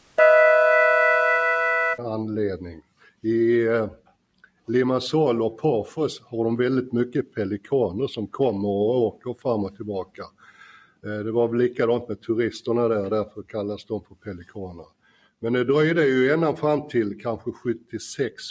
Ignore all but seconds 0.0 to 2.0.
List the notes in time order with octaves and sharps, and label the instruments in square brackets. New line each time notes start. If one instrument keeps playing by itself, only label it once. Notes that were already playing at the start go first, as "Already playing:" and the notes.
[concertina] B4 E5 [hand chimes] D#5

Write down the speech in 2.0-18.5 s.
anledning. I eh, Limassol och Parfors har de väldigt mycket pelikaner som kommer och åker fram och tillbaka. Eh, det var väl likadant med turisterna där, därför kallas de för pelikaner. Men det dröjde ju ända fram till kanske 76,